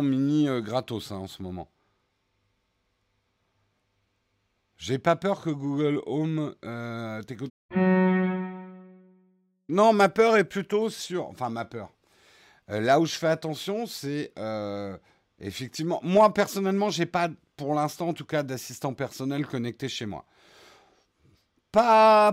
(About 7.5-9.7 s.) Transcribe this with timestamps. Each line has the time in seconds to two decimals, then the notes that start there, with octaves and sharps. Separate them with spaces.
7.72 F#3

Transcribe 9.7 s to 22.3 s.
Non, ma peur est plutôt sur. Enfin, ma peur. là où je fais attention, c'est effectivement. Moi, personnellement, j'ai pas pour l'instant en tout cas, d'assistant personnel connecté chez moi. Pas,